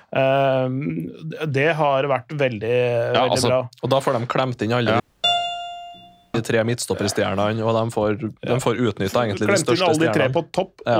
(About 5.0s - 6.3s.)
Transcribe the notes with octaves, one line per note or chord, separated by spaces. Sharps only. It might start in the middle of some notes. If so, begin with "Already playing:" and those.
F5